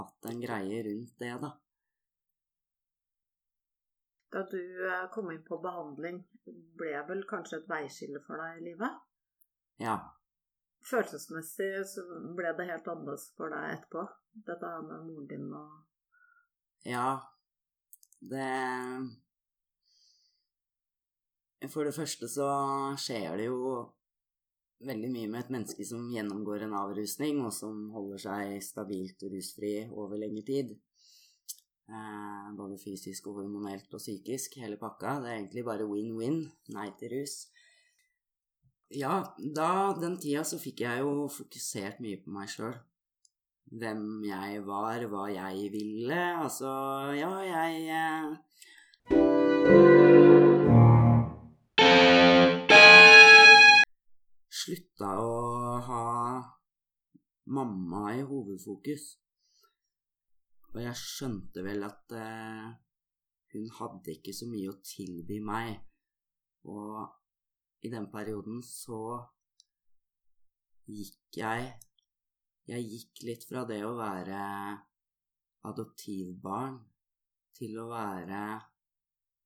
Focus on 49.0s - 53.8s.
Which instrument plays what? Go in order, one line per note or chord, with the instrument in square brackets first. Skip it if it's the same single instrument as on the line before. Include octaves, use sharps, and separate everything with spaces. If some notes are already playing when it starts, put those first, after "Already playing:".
[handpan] D4 E4 G4 [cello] B4
[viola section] D3 B3 F4 [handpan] G3 C5
[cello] D#2 A#2
[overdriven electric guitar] C4 A4
[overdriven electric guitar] A4 D#5 [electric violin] G#5